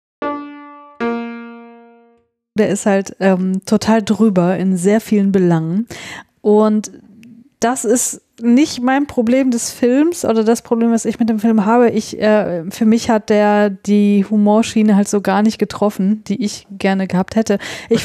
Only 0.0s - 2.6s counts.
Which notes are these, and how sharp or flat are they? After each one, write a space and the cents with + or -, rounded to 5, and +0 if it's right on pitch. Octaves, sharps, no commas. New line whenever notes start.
D4 -25
A#3 +5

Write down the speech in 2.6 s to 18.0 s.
Der ist halt ähm, total drüber in sehr vielen Belangen. Und das ist nicht mein Problem des Films oder das Problem, was ich mit dem Film habe. Ich, äh, für mich hat der die Humorschiene halt so gar nicht getroffen, die ich gerne gehabt hätte. Ich Okay.